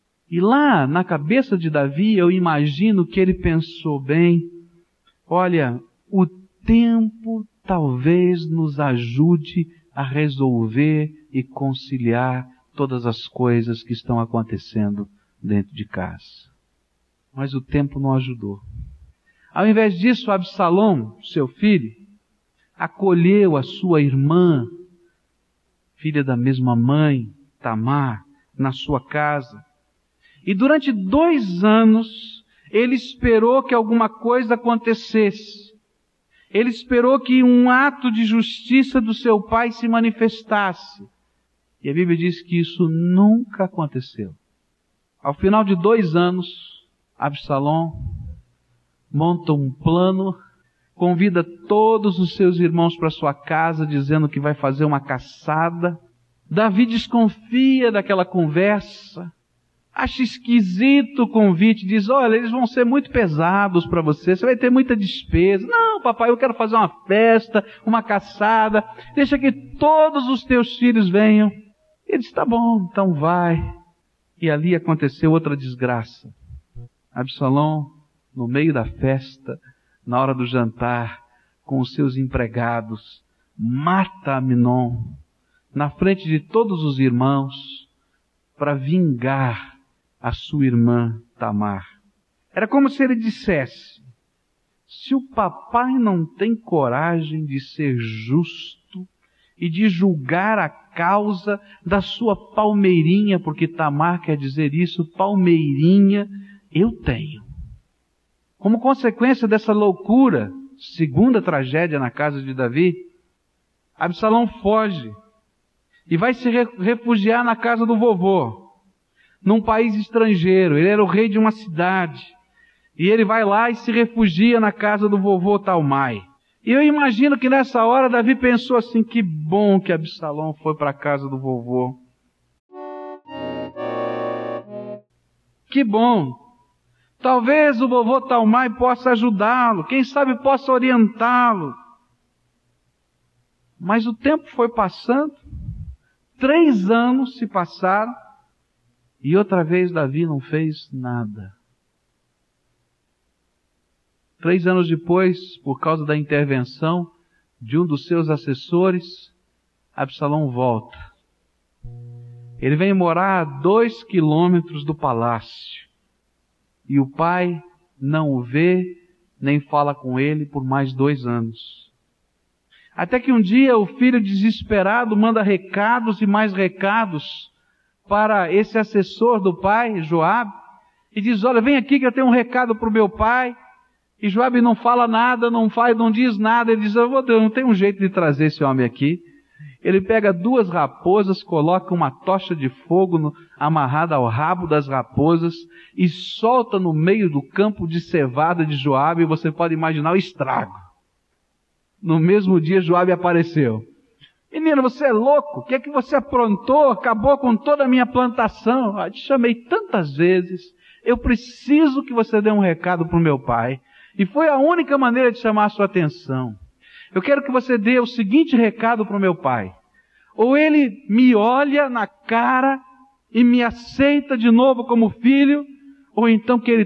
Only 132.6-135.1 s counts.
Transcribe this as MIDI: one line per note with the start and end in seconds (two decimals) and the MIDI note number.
132.72 133.14 62
132.72 133.14 66
133.27 133.66 41
133.27 133.66 47
133.27 133.66 61
133.27 133.66 63
133.27 133.66 82
133.76 134.57 46
133.76 134.57 60
133.76 134.57 63
133.76 134.57 66
133.76 134.57 73
133.76 134.57 74
134.63 134.94 47
134.63 134.94 56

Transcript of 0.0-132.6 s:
E lá na cabeça de Davi, eu imagino que ele pensou bem, olha, o tempo talvez nos ajude a resolver e conciliar todas as coisas que estão acontecendo dentro de casa. Mas o tempo não ajudou. Ao invés disso, Absalão, seu filho, acolheu a sua irmã, filha da mesma mãe, Tamar, na sua casa. E durante dois anos, ele esperou que alguma coisa acontecesse. Ele esperou que um ato de justiça do seu pai se manifestasse. E a Bíblia diz que isso nunca aconteceu. Ao final de dois anos, Absalom monta um plano, convida todos os seus irmãos para sua casa, dizendo que vai fazer uma caçada. Davi desconfia daquela conversa, acha esquisito o convite, diz: Olha, eles vão ser muito pesados para você, você vai ter muita despesa. Não, papai, eu quero fazer uma festa, uma caçada, deixa que todos os teus filhos venham. Ele disse: Tá bom, então vai. E ali aconteceu outra desgraça. Absalão, no meio da festa, na hora do jantar, com os seus empregados, mata Aminon na frente de todos os irmãos para vingar a sua irmã Tamar. Era como se ele dissesse: se o papai não tem coragem de ser justo e de julgar a causa da sua palmeirinha, porque Tamar quer dizer isso, palmeirinha, eu tenho. Como consequência dessa loucura, segunda tragédia na casa de Davi, Absalão foge e vai se refugiar na casa do vovô, num país estrangeiro. Ele era o rei de uma cidade. E ele vai lá e se refugia na casa do vovô Talmai. E eu imagino que nessa hora Davi pensou assim: que bom que Absalão foi para a casa do vovô.